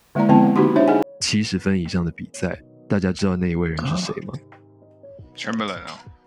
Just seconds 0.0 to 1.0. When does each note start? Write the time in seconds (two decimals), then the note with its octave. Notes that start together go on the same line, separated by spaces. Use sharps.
0.15 D3 G#3 A#3 E4 D5 A#5
0.29 D3 F3 B3 C4 E4 A5
0.42 F#5
0.56 D3 A#3 D#4 F#4 G4 C6
0.76 D4 E4 C5 C#5 E5
0.88 D#4 G#4 D#5 F#5 G#5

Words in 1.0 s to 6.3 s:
七十分以上的比赛。大家知道那一位人是谁吗？Chamberlain 啊